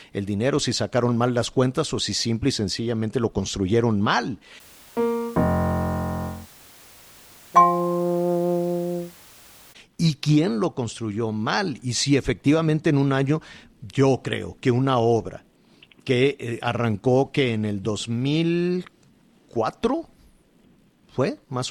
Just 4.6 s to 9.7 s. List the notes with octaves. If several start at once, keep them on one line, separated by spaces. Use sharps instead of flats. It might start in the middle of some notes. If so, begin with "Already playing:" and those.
A#3
F1
F3 F5 G#5 C6